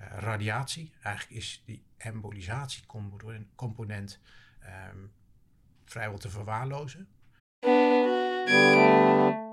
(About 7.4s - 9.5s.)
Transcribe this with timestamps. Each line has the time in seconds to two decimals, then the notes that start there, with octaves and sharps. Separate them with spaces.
7.64 B3 D4
8.05 F#4
8.48 D3 G3 B3 G#6 D7
8.77 A3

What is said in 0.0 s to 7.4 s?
radiatie. Eigenlijk is die embolisatiecomponent um, vrijwel te verwaarlozen.